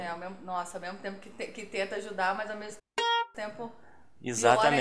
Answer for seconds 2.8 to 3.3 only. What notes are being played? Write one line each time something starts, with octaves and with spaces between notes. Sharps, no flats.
A#4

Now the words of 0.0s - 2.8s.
É, ao mesmo, nossa, ao mesmo tempo que, te- que tenta ajudar, mas ao mesmo